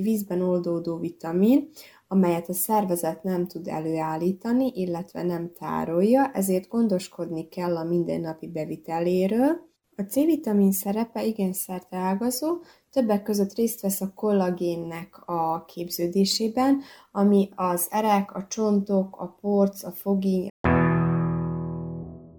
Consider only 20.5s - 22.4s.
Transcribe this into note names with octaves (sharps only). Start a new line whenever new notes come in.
E2 B2